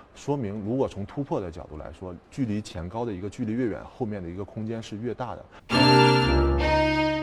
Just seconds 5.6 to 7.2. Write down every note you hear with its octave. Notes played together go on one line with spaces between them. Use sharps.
C3 A#3 D4 A5 F6
C#2
D#4